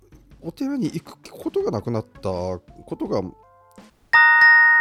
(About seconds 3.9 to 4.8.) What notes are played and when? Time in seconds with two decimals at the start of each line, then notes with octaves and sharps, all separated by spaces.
4.13 A#5 D#6 F#6 A#6
4.41 A#6